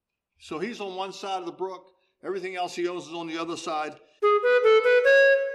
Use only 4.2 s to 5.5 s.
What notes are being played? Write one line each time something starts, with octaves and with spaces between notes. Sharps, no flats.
G#4
B4
A4
B4
C#5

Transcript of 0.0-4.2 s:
So he's on one side of the brook Everything else he owns is on the other side.